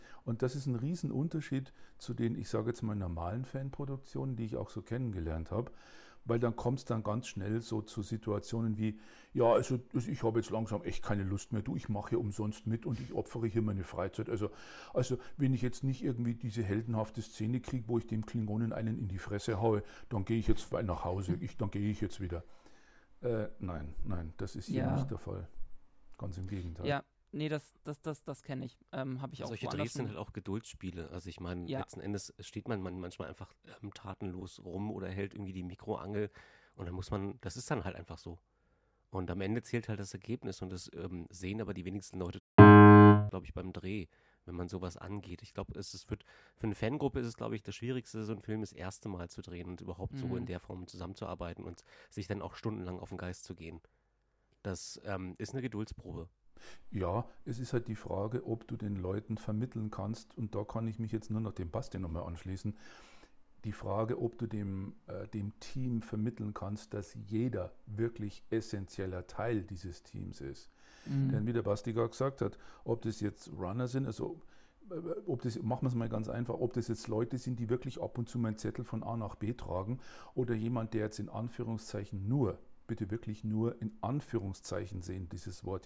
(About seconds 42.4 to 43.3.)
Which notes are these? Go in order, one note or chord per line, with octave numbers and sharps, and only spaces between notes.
G#2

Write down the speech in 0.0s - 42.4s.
Und das ist ein Riesenunterschied zu den, ich sage jetzt mal, normalen Fanproduktionen, die ich auch so kennengelernt habe, weil dann kommt es dann ganz schnell so zu Situationen wie, ja, also, ich habe jetzt langsam echt keine Lust mehr, du, ich mache hier umsonst mit und ich opfere hier meine Freizeit. Also, also wenn ich jetzt nicht irgendwie diese heldenhafte Szene kriege, wo ich dem Klingonen einen in die Fresse haue, dann gehe ich jetzt nach Hause, ich, dann gehe ich jetzt wieder. Äh, nein, nein, das ist hier ja. nicht der Fall. Ganz im Gegenteil. Ja, Nee, das, das, das, das kenne ich. Ähm, Habe ich auch Solche Drehs sind halt auch Geduldsspiele. Also ich meine, ja. letzten Endes steht man, man manchmal einfach ähm, tatenlos rum oder hält irgendwie die Mikroangel und dann muss man, das ist dann halt einfach so. Und am Ende zählt halt das Ergebnis und das ähm, sehen aber die wenigsten Leute,